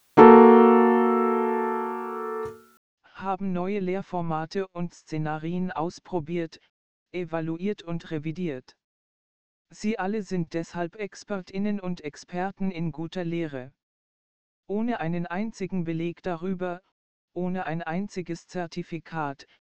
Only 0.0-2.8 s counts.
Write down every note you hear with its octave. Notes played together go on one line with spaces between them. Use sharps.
A#3 F#4 A4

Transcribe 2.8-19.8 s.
haben neue Lehrformate und Szenarien ausprobiert, evaluiert und revidiert. Sie alle sind deshalb Expertinnen und Experten in guter Lehre. Ohne einen einzigen Beleg darüber, ohne ein einziges Zertifikat,